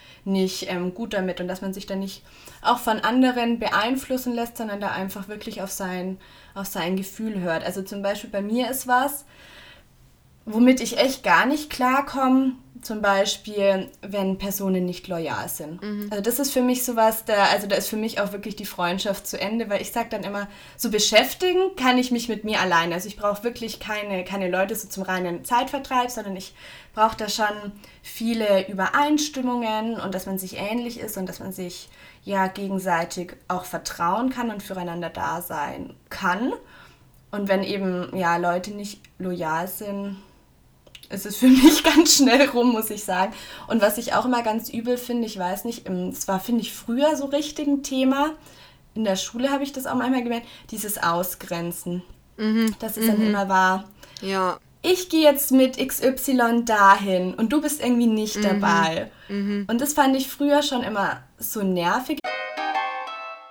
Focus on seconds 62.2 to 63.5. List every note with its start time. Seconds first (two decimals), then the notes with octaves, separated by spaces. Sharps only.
62.24 C5 D#5 F#5
62.57 D#4 G4 G5 G#5
62.74 C5 G5 A5 C#6
63.07 E5